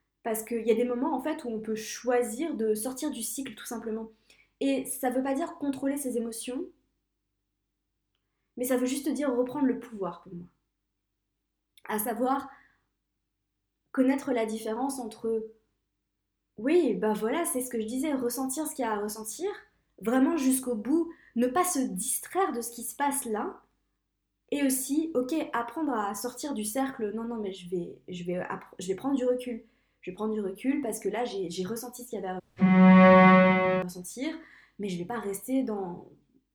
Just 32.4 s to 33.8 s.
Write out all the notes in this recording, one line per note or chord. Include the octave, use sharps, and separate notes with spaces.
F#3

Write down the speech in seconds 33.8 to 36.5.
ressentir, mais je ne vais pas rester dans,